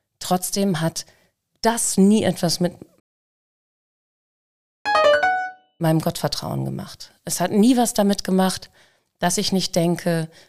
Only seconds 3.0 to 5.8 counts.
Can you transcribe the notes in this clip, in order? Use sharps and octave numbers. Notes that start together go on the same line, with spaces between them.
G#5
D#5
D5
F#6
F#5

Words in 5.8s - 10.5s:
meinem Gottvertrauen gemacht. Es hat nie was damit gemacht, dass ich nicht denke,